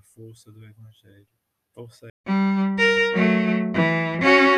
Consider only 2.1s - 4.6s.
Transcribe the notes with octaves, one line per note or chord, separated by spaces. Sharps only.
G3
A#4
F#3 A3
E3
C#4 F#4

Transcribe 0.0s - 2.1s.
a força do Evangelho. Força